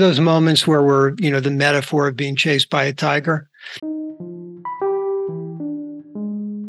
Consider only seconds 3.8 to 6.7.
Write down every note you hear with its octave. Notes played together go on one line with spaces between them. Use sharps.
D#4
F3
B5
G4
E3
D4
G#3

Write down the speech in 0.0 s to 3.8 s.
those moments where we're, you know, the metaphor of being chased by a tiger,